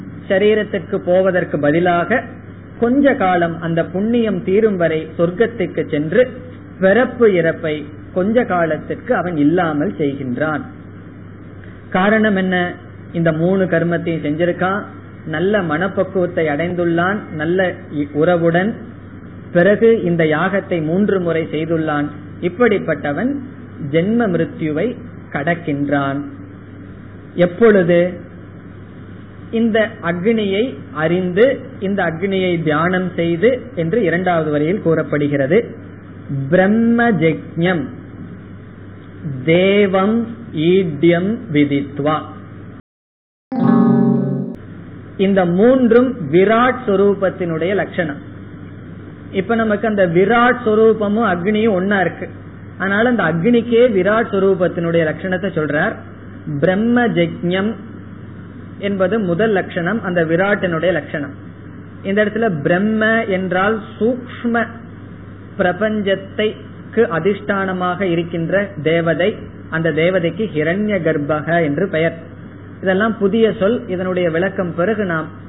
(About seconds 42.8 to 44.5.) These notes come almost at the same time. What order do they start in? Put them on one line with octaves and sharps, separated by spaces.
C4 A#3 F#3 C#3 G3